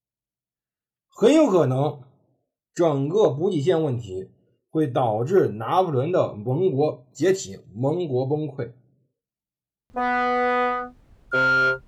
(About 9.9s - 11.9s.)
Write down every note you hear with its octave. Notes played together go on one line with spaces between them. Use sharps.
B3
C3 F6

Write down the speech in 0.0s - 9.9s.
很有可能，整个补给线问题会导致拿破仑的盟国解体，盟国崩溃。”